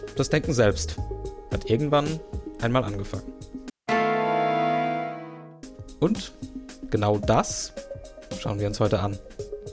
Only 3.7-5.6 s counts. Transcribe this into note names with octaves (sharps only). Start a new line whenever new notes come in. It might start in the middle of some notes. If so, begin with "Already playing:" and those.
D#3 A3 B3 E4 F4 A4 F5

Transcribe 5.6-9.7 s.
Und genau das schauen wir uns heute an.